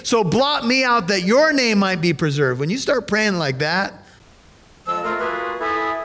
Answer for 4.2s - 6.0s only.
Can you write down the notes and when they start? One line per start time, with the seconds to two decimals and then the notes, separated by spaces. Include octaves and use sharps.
4.87 F2 F3 G#3 E6
5.04 A3 F4 A#4
5.19 A#3 F4 F#4 G#4 B4
5.61 E4 A4 E5 G#5 B5 D#6